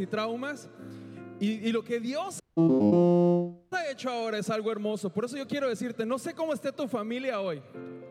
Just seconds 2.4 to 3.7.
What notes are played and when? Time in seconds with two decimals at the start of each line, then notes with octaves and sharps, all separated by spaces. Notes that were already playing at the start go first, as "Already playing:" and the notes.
2.57 E3
2.69 C3
2.80 G#2
2.92 F3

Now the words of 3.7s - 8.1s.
ha hecho ahora es algo hermoso. Por eso yo quiero decirte, no sé cómo esté tu familia hoy.